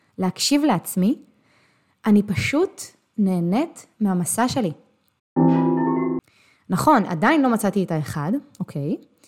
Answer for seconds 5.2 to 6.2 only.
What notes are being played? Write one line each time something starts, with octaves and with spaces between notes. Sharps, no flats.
E3 G3 C4 E4
F4
E4
G4
F#4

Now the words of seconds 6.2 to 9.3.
נכון, עדיין לא מצאתי את האחד, אוקיי,